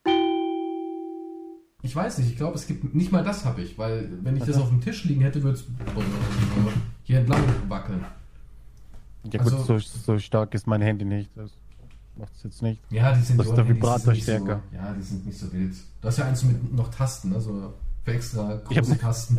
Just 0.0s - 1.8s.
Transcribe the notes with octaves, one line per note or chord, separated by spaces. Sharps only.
E4 F#4 G5 D7 G7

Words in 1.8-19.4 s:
Ich weiß nicht, ich glaube, es gibt nicht mal das habe ich, weil wenn ich das Okay. auf dem Tisch liegen hätte, würde es hier entlang wackeln. ja gut, also- so, so stark ist mein Handy nicht. Das macht es jetzt nicht. Ja, die sind Das ist der Vibrator stärker. So, ja, die sind nicht so wild. Du hast ja eins mit noch Tasten, ne? so für extra Ich habe große Tasten.